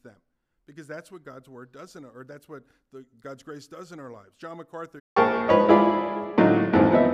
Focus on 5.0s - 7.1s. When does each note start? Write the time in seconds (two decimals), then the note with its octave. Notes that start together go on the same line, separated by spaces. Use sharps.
5.16 A#1 G#4 A#4 G5 A5 C#6
5.48 F3 B4 C#5 D#5
5.68 E4 F4 G#4 D5 B5
6.38 A2 D3 F#3 D#4 F4
6.73 A#1 F2 G#2 E3 F3
6.91 F3 B3 D#4 E5